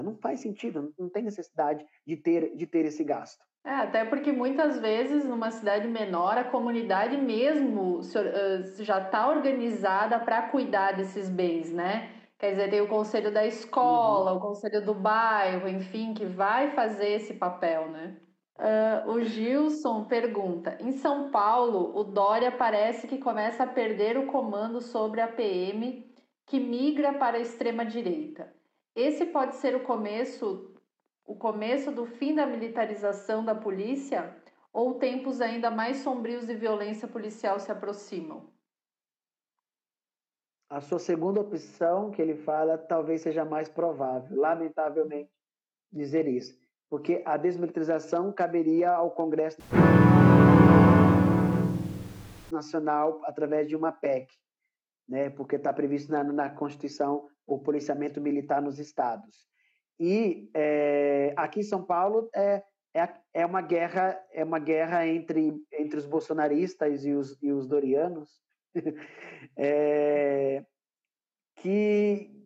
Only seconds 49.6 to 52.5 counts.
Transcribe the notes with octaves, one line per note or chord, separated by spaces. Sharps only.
F2 G#2 B2 D3 E3 F#3